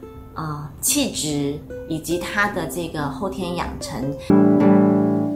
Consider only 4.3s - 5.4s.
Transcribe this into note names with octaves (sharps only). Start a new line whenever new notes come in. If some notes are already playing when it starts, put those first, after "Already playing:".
Already playing: A2 E3 G3 D4 E4
A2 E3 G3